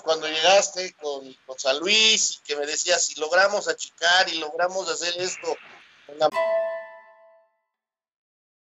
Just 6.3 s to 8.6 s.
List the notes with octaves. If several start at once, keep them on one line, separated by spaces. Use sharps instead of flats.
E5 A5 B5 C6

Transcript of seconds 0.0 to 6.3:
cuando llegaste con, con, San Luis y que me decías, si logramos achicar y logramos hacer esto con la